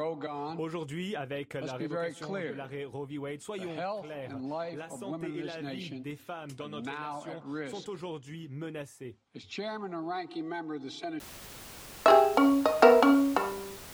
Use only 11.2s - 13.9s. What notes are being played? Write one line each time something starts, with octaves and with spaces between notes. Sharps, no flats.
G4 G#4 E5
C#4
D#5
B3 A#4 E5
C#4
G3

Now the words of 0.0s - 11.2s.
Aujourd'hui, avec la révocation de l'arrêt Roe v. Wade, soyons clairs, la santé et la vie des femmes dans notre nation sont aujourd'hui menacées.